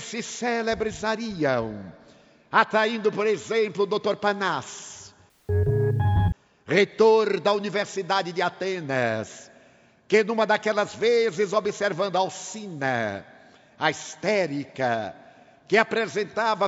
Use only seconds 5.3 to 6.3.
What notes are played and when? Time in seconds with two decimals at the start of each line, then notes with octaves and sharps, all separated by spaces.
5.49 F#2 G#4
5.66 A2 C#3 G#4
6.00 G2 G#5
6.14 D#1 E2 F3